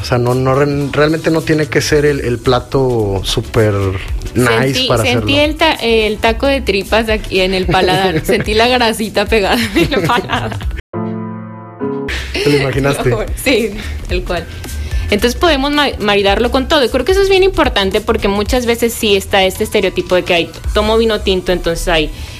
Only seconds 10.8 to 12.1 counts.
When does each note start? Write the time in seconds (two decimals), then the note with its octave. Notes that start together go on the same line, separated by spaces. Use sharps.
10.93 A2 F3 A3
11.80 C#3 G#3 B3